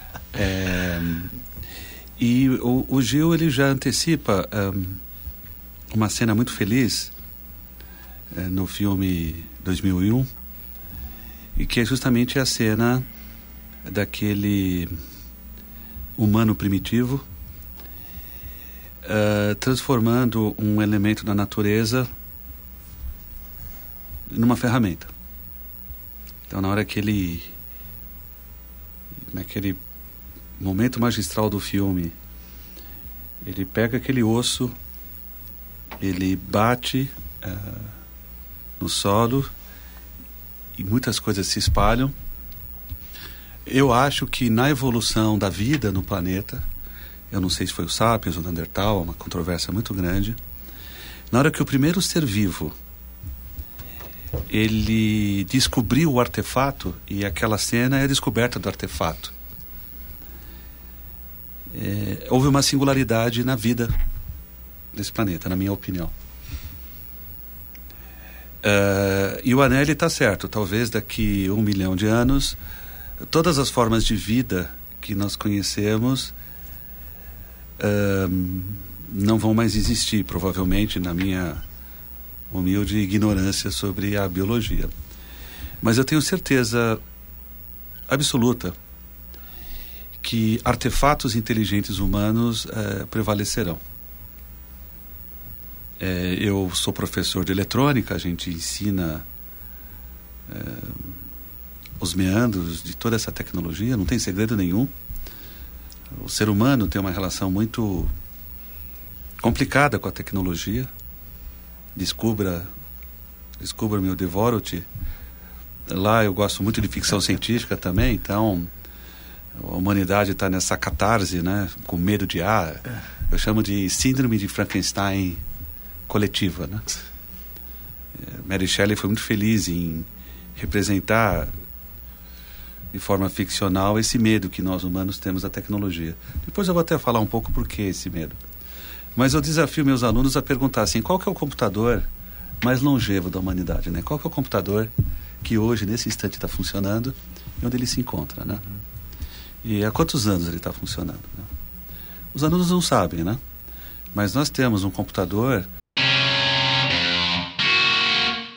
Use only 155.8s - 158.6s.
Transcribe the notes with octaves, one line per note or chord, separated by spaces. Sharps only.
C3 C#4
F2
A#3 F#4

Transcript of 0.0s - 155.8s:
é, e o, o, Gil ele já antecipa um, uma cena muito feliz é, no filme 2001 e que é justamente a cena daquele humano primitivo uh, transformando um elemento da natureza numa ferramenta. Então, na hora que ele. naquele momento magistral do filme, ele pega aquele osso, ele bate uh, no solo e muitas coisas se espalham. Eu acho que na evolução da vida no planeta, eu não sei se foi o Sapiens ou o Neandertal, uma controvérsia muito grande. Na hora que o primeiro ser vivo ele descobriu o artefato e aquela cena é a descoberta do artefato. É, houve uma singularidade na vida desse planeta, na minha opinião. Uh, e o Anelli está certo. Talvez daqui um milhão de anos, todas as formas de vida que nós conhecemos uh, não vão mais existir, provavelmente, na minha humilde ignorância sobre a biologia. Mas eu tenho certeza absoluta que artefatos inteligentes humanos uh, prevalecerão. É, eu sou professor de eletrônica, a gente ensina é, os meandros de toda essa tecnologia, não tem segredo nenhum. O ser humano tem uma relação muito complicada com a tecnologia. Descubra, descubra meu Devoro-te. Lá eu gosto muito de ficção científica também, então a humanidade está nessa catarse, né, com medo de ar. Eu chamo de síndrome de Frankenstein coletiva, né? É, Mary Shelley foi muito feliz em representar de forma ficcional esse medo que nós humanos temos da tecnologia. Depois eu vou até falar um pouco por que esse medo. Mas eu desafio meus alunos a perguntar assim, qual que é o computador mais longevo da humanidade, né? Qual que é o computador que hoje, nesse instante, está funcionando e onde ele se encontra, né? E há quantos anos ele está funcionando? Né? Os alunos não sabem, né? Mas nós temos um computador